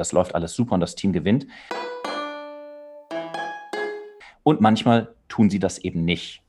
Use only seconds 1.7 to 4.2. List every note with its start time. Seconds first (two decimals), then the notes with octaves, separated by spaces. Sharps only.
1.71 B4
2.04 D4
3.11 E3
3.34 G#5
3.73 G#4